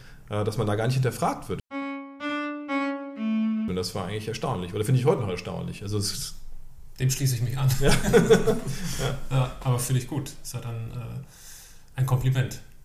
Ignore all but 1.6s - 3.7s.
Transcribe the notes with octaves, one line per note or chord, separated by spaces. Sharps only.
C#4
D4
C#4
A3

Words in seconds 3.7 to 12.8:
Und das war eigentlich erstaunlich. Oder finde ich heute noch erstaunlich. Also Dem schließe ich mich an. Ja. ja. aber finde ich gut. Ist ja dann äh, ein Kompliment